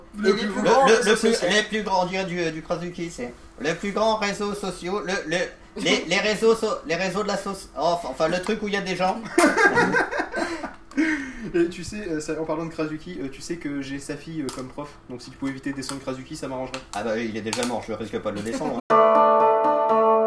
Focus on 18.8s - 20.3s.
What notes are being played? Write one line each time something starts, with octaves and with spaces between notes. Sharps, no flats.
A3 B4 D5
D4
A3
D4
A3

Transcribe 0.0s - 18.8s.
Le et plus les plus Le, grands le- réseaux le plus, sociaux. les plus grands, du, du Krasuki, c'est le plus grand réseau sociaux, le, le, les, les réseaux, so- les réseaux de la sauce, oh, enfin, le truc où il y a des gens. Et tu sais, euh, ça- en parlant de Krasuki, euh, tu sais que j'ai sa fille euh, comme prof, donc si tu pouvais éviter de descendre Krasuki, ça m'arrangerait. Ah bah oui, il est déjà mort, je risque pas de le descendre.